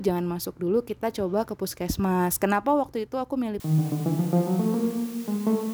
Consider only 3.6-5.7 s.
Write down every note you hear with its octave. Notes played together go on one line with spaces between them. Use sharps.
D#3
D3
D3
E3
F3
F3
F#3
A3
A#3
G#3
A3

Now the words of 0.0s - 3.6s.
jangan masuk dulu, kita coba ke puskesmas. Kenapa waktu itu aku milih